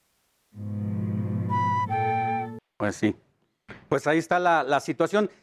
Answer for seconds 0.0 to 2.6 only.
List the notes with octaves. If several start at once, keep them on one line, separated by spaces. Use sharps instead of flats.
G#2 B2 F3
B5
A#2 A4 G5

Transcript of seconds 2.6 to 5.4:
Pues sí. Pues ahí está la, la situación.